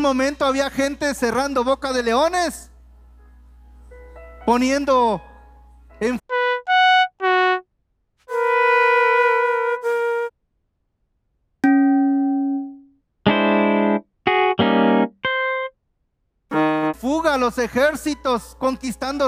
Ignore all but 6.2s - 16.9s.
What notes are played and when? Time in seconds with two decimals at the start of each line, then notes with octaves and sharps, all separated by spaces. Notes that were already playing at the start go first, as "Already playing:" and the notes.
6.31 B4
6.69 F#5
7.23 F#4
8.30 A#4 B4
9.82 A#4
11.64 C#4
13.27 G#3 D4 E4 C5
14.27 F#4 G#4
14.59 G3 A#3 C#4 D#4
15.25 C5
16.52 D#3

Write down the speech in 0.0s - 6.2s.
momento había gente cerrando boca de leones, poniendo en